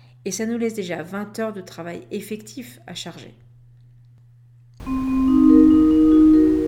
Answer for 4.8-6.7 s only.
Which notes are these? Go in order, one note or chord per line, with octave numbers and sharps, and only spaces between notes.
C4
C4
D#4
A#4
D#4
D#4
F#4
A#4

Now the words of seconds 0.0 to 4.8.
et ça nous laisse déjà 20 heures de travail effectif à charger.